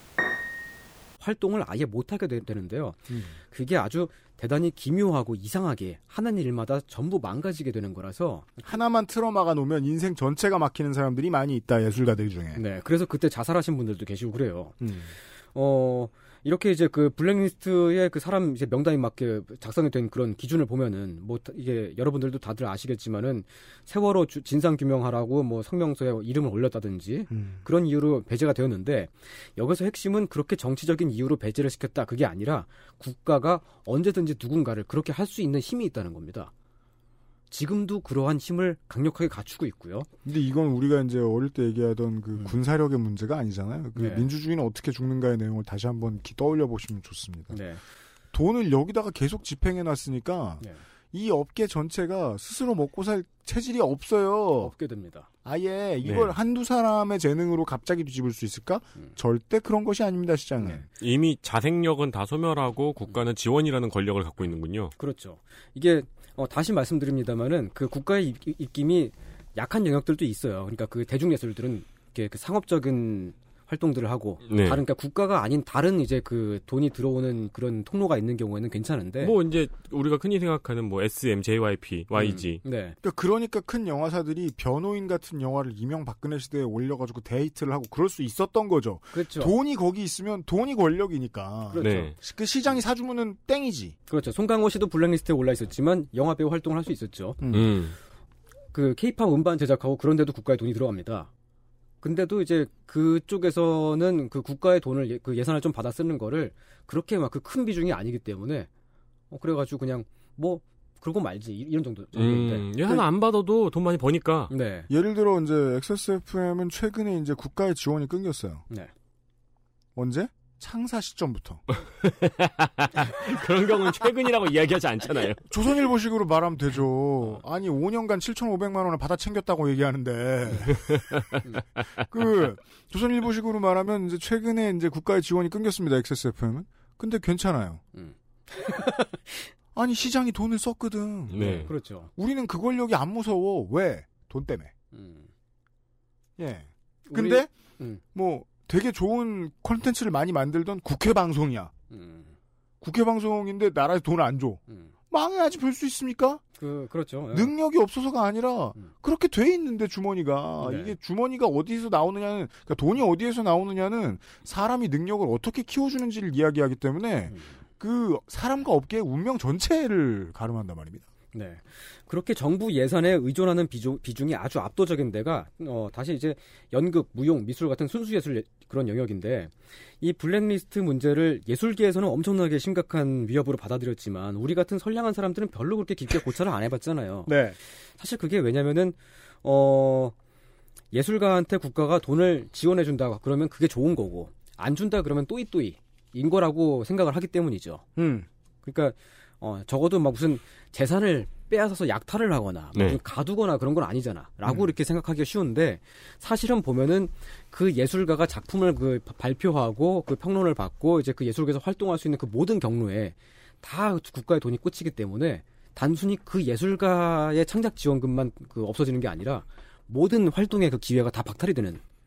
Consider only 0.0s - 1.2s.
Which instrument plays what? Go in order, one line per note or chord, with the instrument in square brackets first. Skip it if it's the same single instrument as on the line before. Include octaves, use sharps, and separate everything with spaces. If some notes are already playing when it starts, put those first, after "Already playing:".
[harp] A#6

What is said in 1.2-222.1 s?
활동을 아예 못하게 되, 되는데요. 음. 그게 아주 대단히 기묘하고 이상하게 하는 일마다 전부 망가지게 되는 거라서 하나만 틀어막아 놓으면 인생 전체가 막히는 사람들이 많이 있다 예술가들 중에. 네, 그래서 그때 자살하신 분들도 계시고 그래요. 음. 어, 이렇게 이제 그 블랙리스트의 그 사람 이제 명단에 맞게 작성이 된 그런 기준을 보면은 뭐 다- 이게 여러분들도 다들 아시겠지만은 세월호 주- 진상 규명하라고 뭐 성명서에 이름을 올렸다든지 음. 그런 이유로 배제가 되었는데 여기서 핵심은 그렇게 정치적인 이유로 배제를 시켰다 그게 아니라 국가가 언제든지 누군가를 그렇게 할 수 있는 힘이 있다는 겁니다. 지금도 그러한 힘을 강력하게 갖추고 있고요. 근데 이건 우리가 이제 어릴 때 얘기하던 그 군사력의 문제가 아니잖아요. 그 음. 네. 민주주의는 어떻게 죽는가의 내용을 다시 한번 기- 떠올려 보시면 좋습니다. 네. 돈을 여기다가 계속 집행해 놨으니까 네. 이 업계 전체가 스스로 먹고 살 체질이 없어요. 없게 됩니다. 아예 이걸 네. 한두 사람의 재능으로 갑자기 뒤집을 수 있을까? 음. 절대 그런 것이 아닙니다, 시장은. 네. 이미 자생력은 다 소멸하고 국가는 지원이라는 권력을 갖고 있는군요. 그렇죠. 이게 어, 다시 말씀드립니다만은 그 국가의 입, 입김이 약한 영역들도 있어요. 그러니까 그 대중예술들은 이렇게 그 상업적인 활동들을 하고 네. 다른 그러니까 국가가 아닌 다른 이제 그 돈이 들어오는 그런 통로가 있는 경우에는 괜찮은데 뭐 이제 우리가 흔히 생각하는 뭐 SM, JYP, YG. 네. 그러니까, 그러니까 큰 영화사들이 변호인 같은 영화를 이명박근혜 시대에 올려가지고 데이트를 하고 그럴 수 있었던 거죠. 그렇죠. 돈이 거기 있으면 돈이 권력이니까. 그렇죠. 네. 그 시장이 사주면은 땡이지. 그렇죠. 송강호 씨도 블랙리스트에 올라 있었지만 영화 배우 활동을 할 수 있었죠. 음. 그 케이팝 음반 제작하고 그런데도 국가의 돈이 들어갑니다. 근데도 이제 그쪽에서는 그 국가의 돈을 예- 그 예산을 좀 받아 쓰는 거를 그렇게 막 그 큰 비중이 아니기 때문에 어 그래가지고 그냥 뭐 그러고 말지 이- 이런 정도. 음. 얘 하나 안 받아도 돈 많이 버니까. 네. 예를 들어 이제 XSFM은 최근에 이제 국가의 지원이 끊겼어요. 네. 언제? 창사 시점부터. 그런 경우는 최근이라고 이야기하지 않잖아요. 조선일보식으로 말하면 되죠. 아니 5년간 7,500만 원을 받아 챙겼다고 얘기하는데 그 조선일보식으로 말하면 이제 최근에 이제 국가의 지원이 끊겼습니다. XSFM은. 근데 괜찮아요. 음. 아니 시장이 돈을 썼거든. 네. 그렇죠. 우리는 그 권력이 안 무서워. 왜? 돈 때문에. 음. 예. 근데 우리- 음. 뭐 되게 좋은 콘텐츠를 많이 만들던 국회 방송이야. 음. 국회 방송인데 나라에서 돈을 안 줘. 음. 망해야지 별수 있습니까? 그 그렇죠. 예. 능력이 없어서가 아니라 음. 그렇게 돼 있는데 주머니가 네. 이게 주머니가 어디서 나오느냐는 그러니까 돈이 어디에서 나오느냐는 사람이 능력을 어떻게 키워주는지를 이야기하기 때문에 음. 그 사람과 업계의 운명 전체를 가름한단 말입니다. 네. 그렇게 정부 예산에 의존하는 비중, 비중이 아주 압도적인 데가, 어, 다시 이제 연극, 무용, 미술 같은 순수 예술 예- 그런 영역인데, 이 블랙리스트 문제를 예술계에서는 엄청나게 심각한 위협으로 받아들였지만, 우리 같은 선량한 사람들은 별로 그렇게 깊게 고찰을 안 해봤잖아요. 네. 사실 그게 왜냐면은, 어, 예술가한테 국가가 돈을 지원해 준다 그러면 그게 좋은 거고, 안 준다 그러면 또이또이, 인 거라고 생각을 하기 때문이죠. 음. 그러니까 어, 적어도 막 무슨 재산을 빼앗아서 약탈을 하거나 네. 가두거나 그런 건 아니잖아. 라고 음. 이렇게 생각하기가 쉬운데 사실은 보면은 그 예술가가 작품을 그 바- 발표하고 그 평론을 받고 이제 그 예술계에서 활동할 수 있는 그 모든 경로에 다 국가의 돈이 꽂히기 때문에 단순히 그 예술가의 창작 지원금만 그 없어지는 게 아니라 모든 활동의 그 기회가 다 박탈이 되는